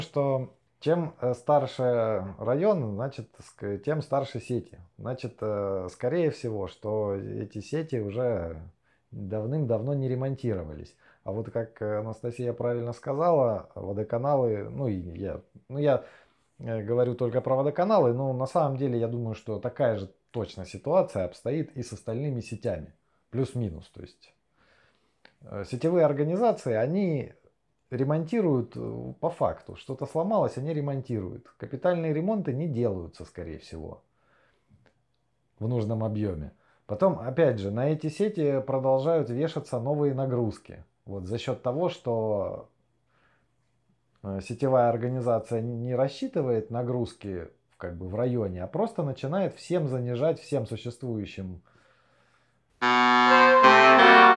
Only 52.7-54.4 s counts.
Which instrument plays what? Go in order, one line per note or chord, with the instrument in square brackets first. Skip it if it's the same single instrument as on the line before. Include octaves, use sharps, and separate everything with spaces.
[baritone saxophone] B2
[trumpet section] C5
[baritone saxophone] C3 [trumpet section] A3 C4
[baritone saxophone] G3 [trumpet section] A#3 F#4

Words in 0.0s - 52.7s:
что чем э, старше район, значит, тем старше сети. Значит, э, скорее всего, что эти сети уже давным-давно не ремонтировались. А вот как Анастасия правильно сказала, водоканалы, ну и я, ну я э, говорю только про водоканалы, но на самом деле я думаю, что такая же точно ситуация обстоит и с остальными сетями. Плюс-минус, то есть сетевые организации, они ремонтируют э, по факту. Что-то сломалось, они ремонтируют. Капитальные ремонты не делаются, скорее всего, в нужном объеме. Потом, опять же, на эти сети продолжают вешаться новые нагрузки. Вот за счет того, что э, сетевая организация не рассчитывает нагрузки как бы в районе, а просто начинает всем занижать, всем существующим